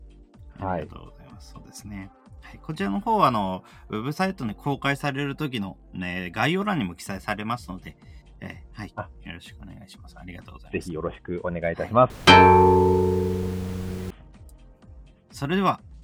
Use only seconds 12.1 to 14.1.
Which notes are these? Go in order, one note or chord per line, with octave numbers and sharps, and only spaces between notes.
F#2 A4 G5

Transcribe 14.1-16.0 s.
はい、それでは、